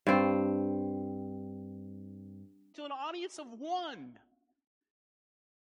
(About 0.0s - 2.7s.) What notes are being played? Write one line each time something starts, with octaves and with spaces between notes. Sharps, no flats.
G2 C4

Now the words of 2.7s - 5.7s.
to an audience of one.